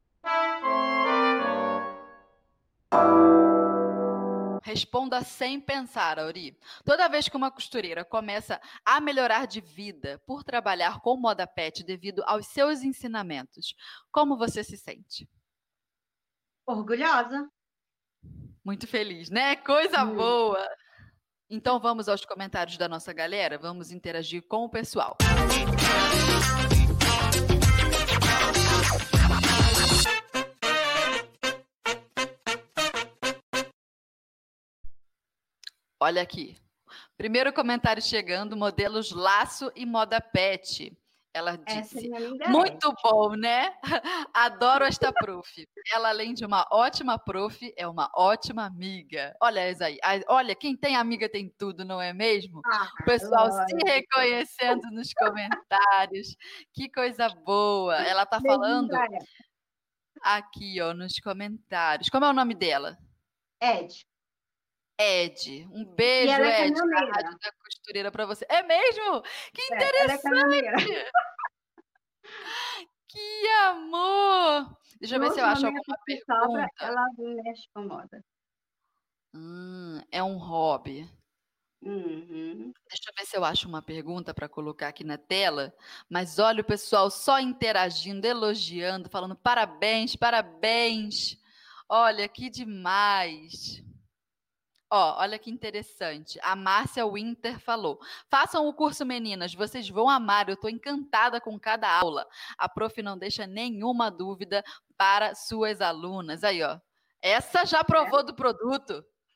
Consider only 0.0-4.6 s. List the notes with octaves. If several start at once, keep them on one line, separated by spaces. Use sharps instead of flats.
D4 E4
A3 C4 C#5 C6
C4 A#4 B4 D5
G2 A#3 C#5
G2 B2 E4 D6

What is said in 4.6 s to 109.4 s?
Responda sem pensar, Auri. Toda vez que uma costureira começa a melhorar de vida por trabalhar com moda pet devido aos seus ensinamentos, como você se sente? Orgulhosa. Muito feliz, né? Coisa boa. Então vamos aos comentários da nossa galera, vamos interagir com o pessoal. Olha aqui. Primeiro comentário chegando: modelos laço e moda pet. Ela Essa é disse: amiga Muito bom, né? Adoro esta prof. Ela, além de uma ótima prof, é uma ótima amiga. Olha isso aí. Olha, quem tem amiga tem tudo, não é mesmo? Ah, O pessoal se lógico. reconhecendo nos comentários. Que coisa boa. Ela tá Beijinho falando aqui, ó, nos comentários. Como é o nome dela? Ed. Ed. Um beijo, é Ed, da. Rádio da Costureira pra você. É mesmo? Que É, é caminhoneira. Que amor! Deixa eu ver se eu acho alguma que sobra, pergunta. Ela mexe com moda. Hum, é um hobby. Uhum. Deixa eu ver se eu acho uma pergunta para colocar aqui na tela. Mas olha o pessoal só interagindo, elogiando, falando parabéns, parabéns. Olha que demais. Ó, olha que interessante. A Márcia Winter falou: façam o curso, meninas, vocês vão amar. Eu estou encantada com cada aula. A prof não deixa nenhuma dúvida para suas alunas. Aí, ó. Essa já provou do produto.